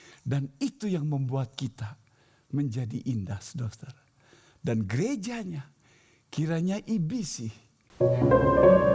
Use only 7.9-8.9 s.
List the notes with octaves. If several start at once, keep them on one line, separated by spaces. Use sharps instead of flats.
B2 C#5
C#2
C5
C#2
D5
F#3 C#5